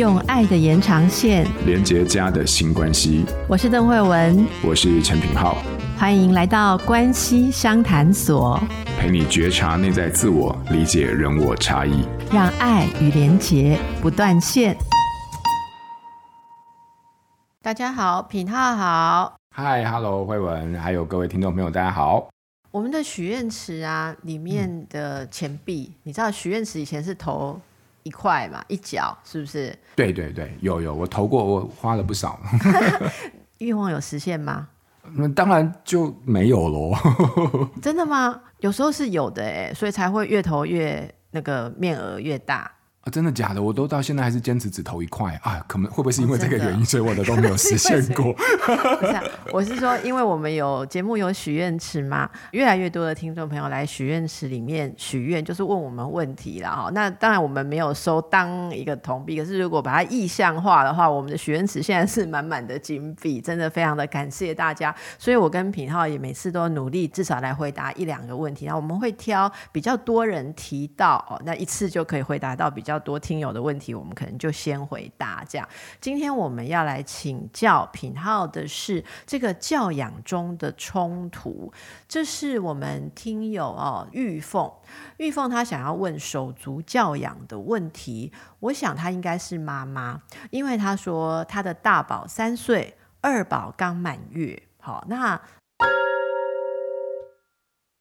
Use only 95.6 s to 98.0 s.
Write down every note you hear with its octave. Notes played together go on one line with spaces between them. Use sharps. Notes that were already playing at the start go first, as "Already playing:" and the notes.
G4 C5 C#5 A#5 F6 G#6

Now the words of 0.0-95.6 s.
用爱的延长线连接家的新关系。我是邓慧文，我是陈品浩，欢迎来到关系商谈所，陪你觉察内在自我，理解人我差异，让爱与连结不断线。大家好，品浩好，嗨，Hello，慧文，还有各位听众朋友，大家好。我们的许愿池啊，里面的钱币，嗯、你知道许愿池以前是投。一块嘛，一角是不是？对对对，有有，我投过，我花了不少。愿望有实现吗？那当然就没有喽。真的吗？有时候是有的哎，所以才会越投越那个面额越大。啊，真的假的？我都到现在还是坚持只投一块啊！可能会不会是因为这个原因，所以我的都没有 实现过？不是啊，我是说，因为我们有节目有许愿池嘛，越来越多的听众朋友来许愿池里面许愿，就是问我们问题了哈。那当然我们没有收当一个铜币，可是如果把它意象化的话，我们的许愿池现在是满满的金币，真的非常的感谢大家。所以我跟品浩也每次都努力，至少来回答一两个问题。然后我们会挑比较多人提到哦，那一次就可以回答到比较。较多听友的问题，我们可能就先回答这样。今天我们要来请教品浩的是这个教养中的冲突，这是我们听友哦，玉凤，玉凤她想要问手足教养的问题。我想她应该是妈妈，因为她说她的大宝三岁，二宝刚满月。好，那。